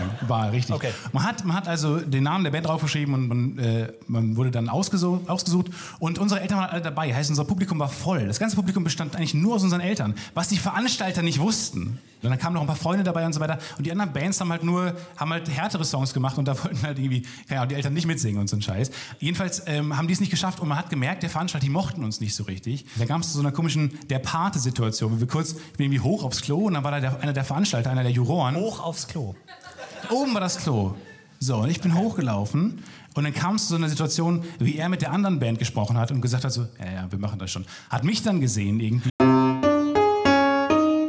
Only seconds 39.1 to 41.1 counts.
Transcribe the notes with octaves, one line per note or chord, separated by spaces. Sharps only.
C3
D4
G#4
C#4
D#4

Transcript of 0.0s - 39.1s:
sagen. Wahl, richtig. Okay. Man hat, man hat also den Namen der Band draufgeschrieben und man, äh, man wurde dann ausgesucht, ausgesucht. Und unsere Eltern waren alle dabei. Heißt, unser Publikum war voll. Das ganze Publikum bestand eigentlich nur aus unseren Eltern, was die Veranstalter nicht wussten. Und dann kamen noch ein paar Freunde dabei und so weiter. Und die anderen Bands haben halt nur, haben halt härtere Songs gemacht und da wollten halt irgendwie, keine Ahnung, die Eltern nicht mitsingen und so ein Scheiß. Jedenfalls ähm, haben die es nicht geschafft und man hat gemerkt, der Veranstalter, die mochten uns nicht so richtig. Da kam es zu so einer komischen der Pate-Situation, wo wir kurz, ich bin irgendwie hoch aufs Klo und dann war da der, einer der Veranstalter, einer der Juroren. Hoch aufs Klo. Oben war das Klo. So, und ich bin hochgelaufen und dann kam es zu so einer Situation, wie er mit der anderen Band gesprochen hat und gesagt hat so, ja, ja, wir machen das schon. Hat mich dann gesehen irgendwie